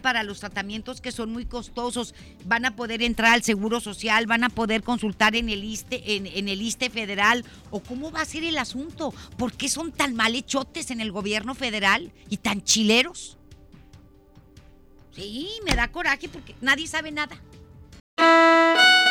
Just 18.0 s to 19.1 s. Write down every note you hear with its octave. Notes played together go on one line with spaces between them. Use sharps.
E4
F#5